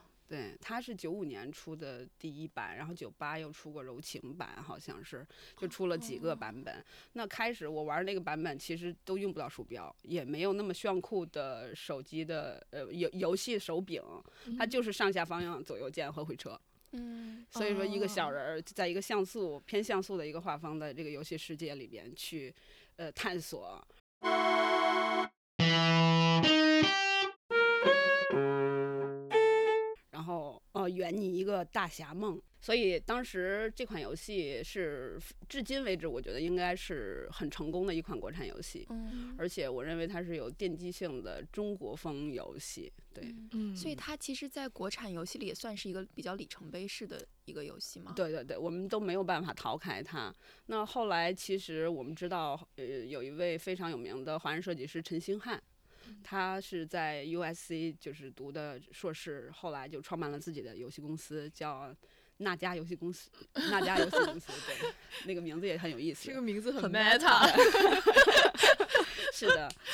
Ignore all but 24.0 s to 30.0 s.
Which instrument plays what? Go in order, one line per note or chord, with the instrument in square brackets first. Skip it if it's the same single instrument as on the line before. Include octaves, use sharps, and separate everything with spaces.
[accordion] A3 E4 F#4 F#5 C6 C#6
[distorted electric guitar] E3
D#4
G4
[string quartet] A#4
C#5
C#3
A4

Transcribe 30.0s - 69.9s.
然后呃圆你一个大侠梦。所以当时这款游戏是至今为止，我觉得应该是很成功的一款国产游戏。嗯，而且我认为它是有奠基性的中国风游戏。对，嗯，所以它其实，在国产游戏里也算是一个比较里程碑式的一个游戏嘛。对对对，我们都没有办法逃开它。那后来其实我们知道，呃，有一位非常有名的华人设计师陈星汉，他是在 USC 就是读的硕士，后来就创办了自己的游戏公司，叫。那家游戏公司，那家游戏公司，对，那个名字也很有意思。这个名字很 meta。是的，